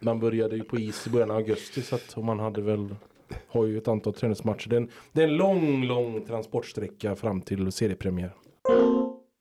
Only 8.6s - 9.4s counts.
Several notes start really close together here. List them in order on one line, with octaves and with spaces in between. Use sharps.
C5 A#3 F#4 C4 A4